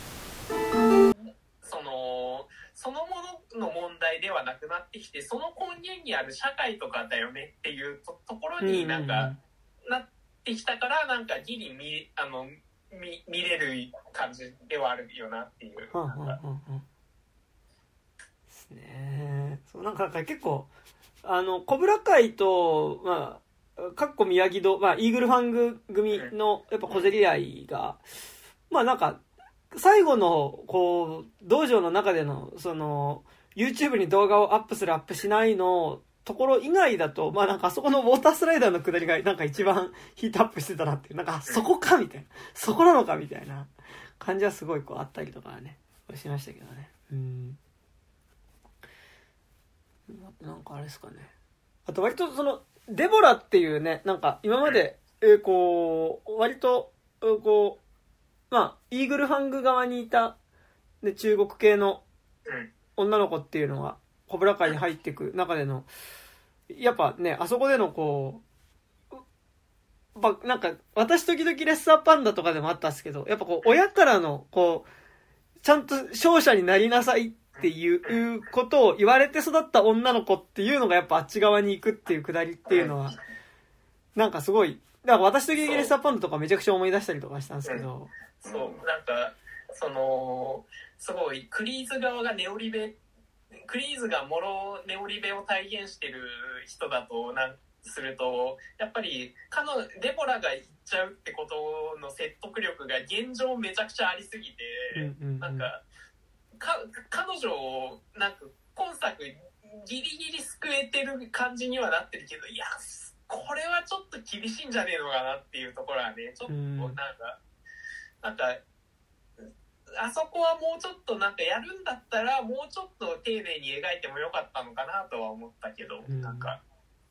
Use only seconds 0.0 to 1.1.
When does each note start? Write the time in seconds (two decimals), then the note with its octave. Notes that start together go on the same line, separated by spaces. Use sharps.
0.50 E4 A4
0.72 A#3 A4 E6
0.90 G4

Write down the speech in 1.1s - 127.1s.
その、そのものの問題ではなくなってきて、その根源にある社会とかだよねっていうところになんか、なってきたから、なんかギリ見、あの、見見れる感じではあるよなっていう。ですね。そう、なんか結構、あの、コブラ会と、まあ、かっこ宮城戸、まあ、イーグルファング組の、やっぱ小競り合いが、まあなんか、最後の、こう、道場の中での、その、YouTube に動画をアップするアップしないの ところ以外だと、まあなんかあそこのウォータースライダーの下りがなんか一番ヒートアップしてたなっていう、なんかそこかみたいな、そこなのかみたいな感じはすごいこうあったりとかね、しましたけどね。うん。なんかあれですかね。あと割とその、デボラっていうね、なんか今まで、えー、こう、割と、こう、まあ、イーグルファング側にいた、で、中国系の女の子っていうのが、コブラ会に入っていく中での、やっぱね、あそこでのこう、まあ、なんか、私時々レッサーパンダとかでもあったんですけど、やっぱこう、親からの、こう、ちゃんと勝者になりなさいっていうことを言われて育った女の子っていうのがやっぱあっち側に行くっていうくだりっていうのは、なんかすごい、だから私とギリギリスターパンダとかめちゃくちゃ思い出したりとかしたんですけど。そう、なんか、その、すごい、クリーズ側がネオリベ、クリーズがモロネオリベを体現してる人だと、なんすると、やっぱり、彼の、デボラが言っちゃうってことの説得力が現状めちゃくちゃありすぎて、なんか、か、彼女を、なんか、今作、ギリギリ救えてる感じにはなってるけど、いや、これはちょっと厳しいんじゃねえのかなっていうところはね、ちょっとなんか、なんか、あそこはもうちょっとなんかやるんだったら、もうちょっと丁寧に描いてもよかったのかなとは思ったけど、なんか。